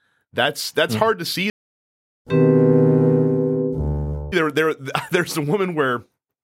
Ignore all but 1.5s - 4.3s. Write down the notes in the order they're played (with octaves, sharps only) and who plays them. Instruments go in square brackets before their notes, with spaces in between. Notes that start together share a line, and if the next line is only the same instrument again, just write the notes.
[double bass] B2 D#3 [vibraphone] C4 G4 B4
[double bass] D2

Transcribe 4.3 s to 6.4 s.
There, there, there's a woman where